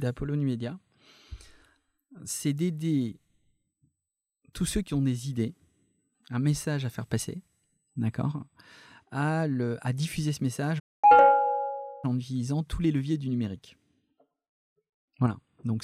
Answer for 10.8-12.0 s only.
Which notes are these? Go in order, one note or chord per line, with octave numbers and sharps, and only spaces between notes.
G#5
B4
C#5